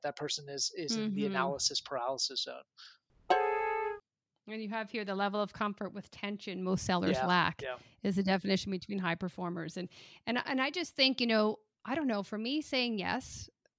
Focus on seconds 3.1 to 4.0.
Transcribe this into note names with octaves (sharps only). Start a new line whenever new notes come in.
G#4 A4 C5 C#5 F#5